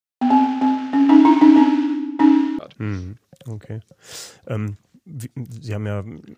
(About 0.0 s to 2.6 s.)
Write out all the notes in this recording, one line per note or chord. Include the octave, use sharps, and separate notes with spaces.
B3
C4
C4
C#4
C#4 D#4
D4 E4
C#4 D#4
C4 D4
C#4 D#4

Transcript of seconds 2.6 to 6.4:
hat. Hm. Okay. Ähm, Sie haben ja